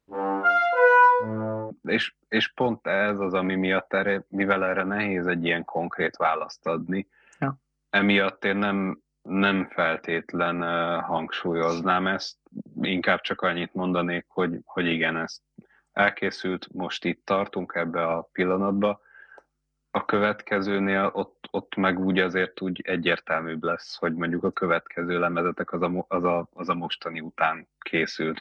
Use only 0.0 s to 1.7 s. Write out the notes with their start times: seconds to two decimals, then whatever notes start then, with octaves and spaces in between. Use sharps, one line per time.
0.11 G2
0.42 F5
0.74 B4
1.21 A2